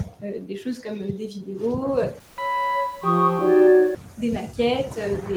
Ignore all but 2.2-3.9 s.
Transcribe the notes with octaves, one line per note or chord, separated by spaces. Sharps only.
C#5 B5
F3 G4 C#6 D#6
D#4 F#4 C#5 D5